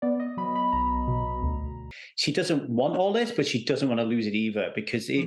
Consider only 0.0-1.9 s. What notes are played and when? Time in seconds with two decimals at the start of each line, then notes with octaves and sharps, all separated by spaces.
0.02 B3 D5
0.20 D#5
0.37 F#3 B5
0.55 B5
0.72 B1 A#5
1.08 B2
1.42 D2